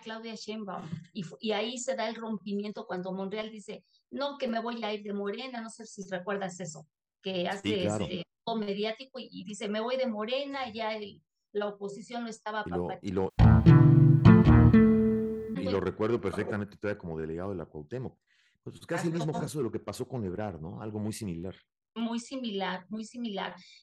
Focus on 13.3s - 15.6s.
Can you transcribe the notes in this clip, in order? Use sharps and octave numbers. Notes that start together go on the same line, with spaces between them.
A1 D#2 A2
B2 D3 E3
A2 F3 A3
A#1 D#2 A#2 D#3
A3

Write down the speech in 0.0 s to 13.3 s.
Claudia Sheinbaum y, y, ahí se da el rompimiento cuando Monreal dice, no, que me voy a ir de Morena, no sé si recuerdas eso, que hace ese, todo mediático y, dice, me voy de Morena, y ya el, la oposición no estaba... Y lo, y lo,